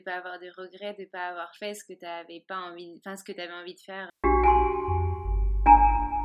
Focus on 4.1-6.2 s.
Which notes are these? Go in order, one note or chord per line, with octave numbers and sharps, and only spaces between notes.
A#1 D4 F#4 G4
G#5 A5 C6
F2
G1
D4 G#5 A#5
F1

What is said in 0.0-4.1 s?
pas avoir de regrets de pas avoir fait ce que tu avais pas envie enfin ce que tu avais envie de faire